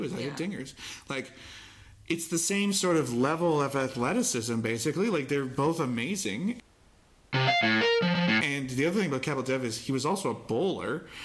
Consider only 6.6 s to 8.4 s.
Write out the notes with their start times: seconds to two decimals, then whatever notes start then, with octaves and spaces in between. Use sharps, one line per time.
7.34 C3
7.48 F5
7.63 A2
7.81 A#4
8.02 F3
8.15 F3
8.28 A2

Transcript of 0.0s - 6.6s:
Is I hit dingers. Like. It's the same sort of level of athleticism, basically. Like they're both amazing.